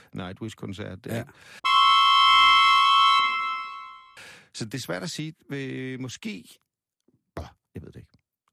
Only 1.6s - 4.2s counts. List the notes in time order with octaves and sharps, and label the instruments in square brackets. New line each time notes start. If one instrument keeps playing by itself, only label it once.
[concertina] C6 C#6 E6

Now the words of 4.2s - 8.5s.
Så det er svært at sige. Øh, måske... Bah, jeg ved det ikke.